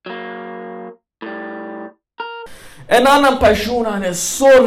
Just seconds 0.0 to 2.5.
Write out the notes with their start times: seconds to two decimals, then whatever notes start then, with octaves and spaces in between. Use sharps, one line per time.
0.06 F#3 A#3
1.22 A2 G3
2.20 A#4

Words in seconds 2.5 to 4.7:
En annan person, han är så